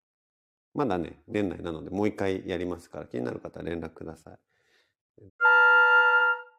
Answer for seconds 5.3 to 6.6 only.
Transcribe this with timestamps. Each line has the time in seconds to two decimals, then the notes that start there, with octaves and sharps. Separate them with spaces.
5.42 B4 A5 A#5 F6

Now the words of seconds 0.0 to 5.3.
まだね、年内なのでもう一回やりますから、気になる方は連絡ください。